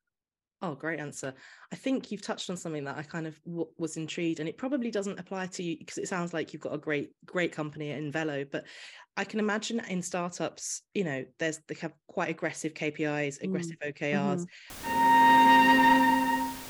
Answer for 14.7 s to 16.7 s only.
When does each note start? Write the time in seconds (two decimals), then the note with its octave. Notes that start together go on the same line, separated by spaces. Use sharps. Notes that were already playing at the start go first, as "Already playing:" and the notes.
14.86 C4 A#5